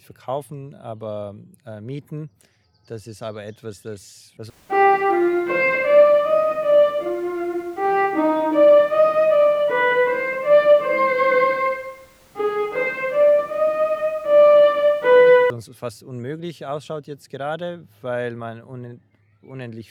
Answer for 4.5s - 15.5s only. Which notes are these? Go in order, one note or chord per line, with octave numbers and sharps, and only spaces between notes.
G4
F4
C5
D5
D#5
D5
F4
G4
D#4
D5
D#5
D5
B4
C5
D5
C5
G#4
C5
D5
D#5
D5
B4